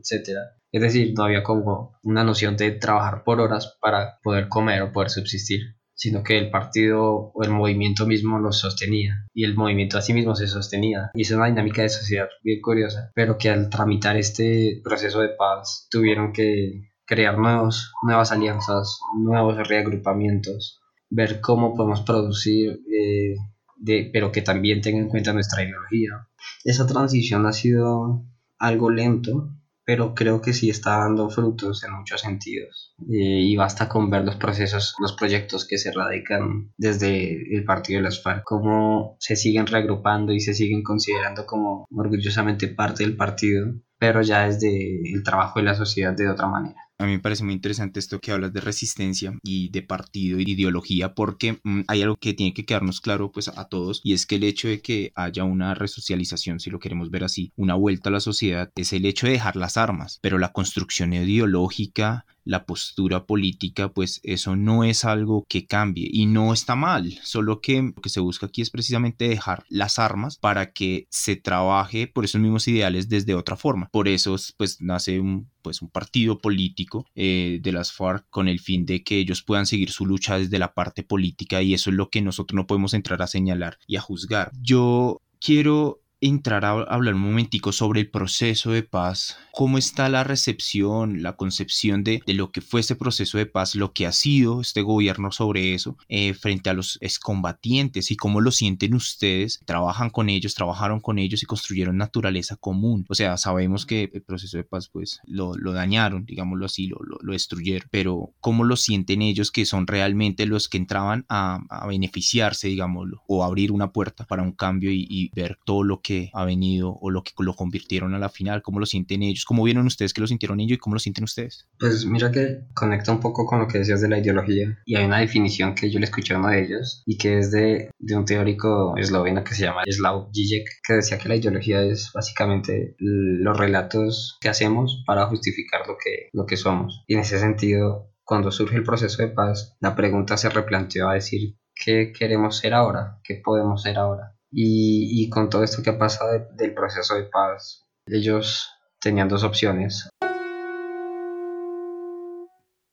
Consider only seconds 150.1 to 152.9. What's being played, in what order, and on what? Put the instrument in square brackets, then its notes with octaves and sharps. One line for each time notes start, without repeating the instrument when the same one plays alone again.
[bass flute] F4 [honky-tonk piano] F#4